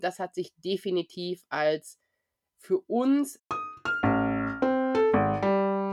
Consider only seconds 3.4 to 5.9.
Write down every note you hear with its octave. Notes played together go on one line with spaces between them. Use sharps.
D#6
F6
A1
C4
A4
G#1
G3